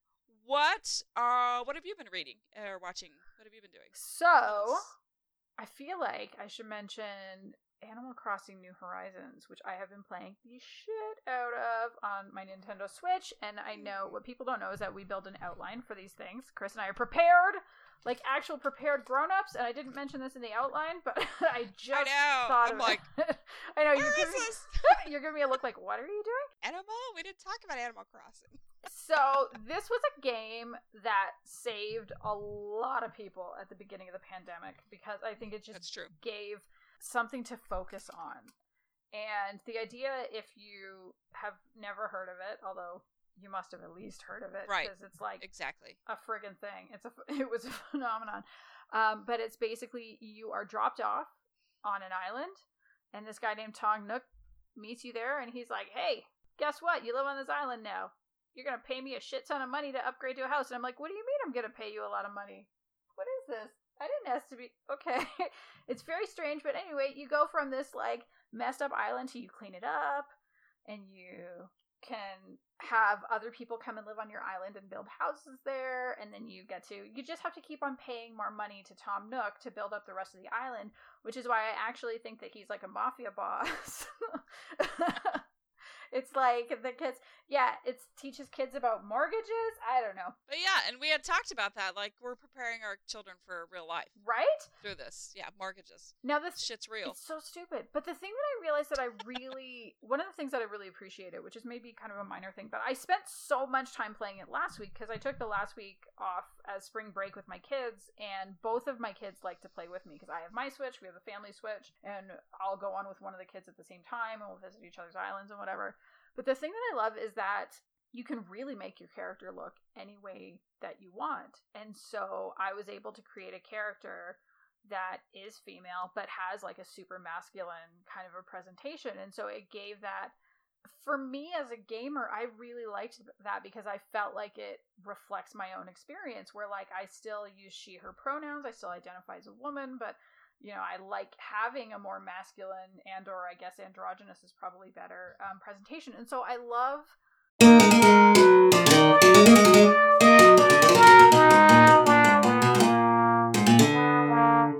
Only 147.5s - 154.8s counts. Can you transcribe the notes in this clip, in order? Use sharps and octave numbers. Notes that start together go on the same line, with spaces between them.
A#3 D#4
G#3
A#3
G#3 A#4
F#3 B4
F3 D5
D3
D#3
D5
F#3
G#3
A#3 D#5
G#3
F#3
G#3
D5
A#3 D#5
F#3
B2 D5
D3
D#3
F3
F#3 A#4
F3
F#3
B2
B2 D#4
G#2
A#2
B2
A#2 D4
G#2
A#2 B3
B2
G#2
A#2 A#3
G#2
A#2
D3
B3
A#3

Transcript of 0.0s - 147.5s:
what uh what have you been reading or watching? What have you been doing? So I feel like I should mention Animal Crossing New Horizons, which I have been playing the shit out of on my Nintendo Switch. And I know what people don't know is that we build an outline for these things. Chris and I are prepared, like actual prepared grown ups. And I didn't mention this in the outline, but I just I know. thought I'm of like, it. I know you're giving, me, you're giving me a look like, what are you doing? Animal? We didn't talk about Animal Crossing. so this was a game that saved a lot of people at the beginning of the pandemic because I think it just gave something to focus on. And the idea, if you have never heard of it, although you must have at least heard of it, Right. Because it's like Exactly. a friggin' thing. It's a it was a phenomenon. Um, but it's basically you are dropped off on an island, and this guy named Tom Nook meets you there, and he's like, "Hey, guess what? You live on this island now. You're gonna pay me a shit ton of money to upgrade to a house." And I'm like, "What do you mean I'm gonna pay you a lot of money? What is this? I didn't ask to be okay." it's very strange, but anyway, you go from this like messed up island to you clean it up, and you can have other people come and live on your island and build houses there and then you get to you just have to keep on paying more money to Tom Nook to build up the rest of the island which is why I actually think that he's like a mafia boss it's like the kids yeah it teaches kids about mortgages I don't know But yeah, and we had talked about that. Like, we're preparing our children for real life right through this. Yeah, mortgages. now this Shit's real. It's so stupid. But the thing that I realized that I really, one of the things that I really appreciated, which is maybe kind of a minor thing, but I spent so much time playing it last week because I took the last week off as spring break with my kids, and both of my kids like to play with me because I have my Switch, we have a family Switch, and I'll go on with one of the kids at the same time and we'll visit each other's islands and whatever. But the thing that I love is that you can really make your character look any way that you want. And so I was able to create a character that is female but has like a super masculine kind of a presentation and so it gave that for me as a gamer i really liked that because i felt like it reflects my own experience where like i still use she her pronouns i still identify as a woman but you know i like having a more masculine and or i guess androgynous is probably better um, presentation and so i love